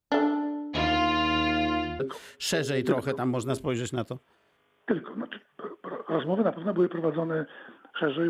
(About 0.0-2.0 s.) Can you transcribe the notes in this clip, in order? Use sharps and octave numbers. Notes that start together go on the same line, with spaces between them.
D4 A4
D#2 F4